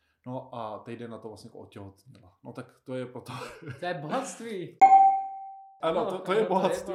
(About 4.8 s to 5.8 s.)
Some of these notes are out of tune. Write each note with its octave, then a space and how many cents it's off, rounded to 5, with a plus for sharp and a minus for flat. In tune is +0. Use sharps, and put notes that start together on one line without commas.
G5 -10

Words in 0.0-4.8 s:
No a týden na to vlastně jako otěhotněla. No tak to je potom... To je bohatství.